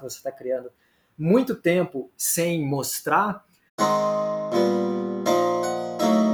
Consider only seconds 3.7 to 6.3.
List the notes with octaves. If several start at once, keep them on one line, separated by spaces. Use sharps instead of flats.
D#3 G#3 C4 D#4 F#5
A#2 G3 B3
A#2 F3 A#3 D#4 F5
F#5
A2 F#3 A#3 D#4 E5